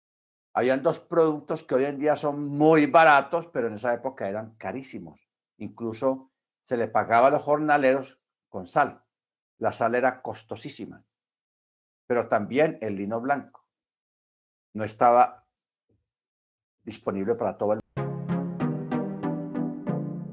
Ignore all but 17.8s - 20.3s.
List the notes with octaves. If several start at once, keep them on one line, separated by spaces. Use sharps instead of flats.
C#3 F3 G#3
C#3 F3 G#3
D#3 G3 B3 D#4 G4
D#3 G3 B3 D#4 G4
E3 G3 B3 D4
E3 G3 B3 D4
D3 F3 G#3 B3 D4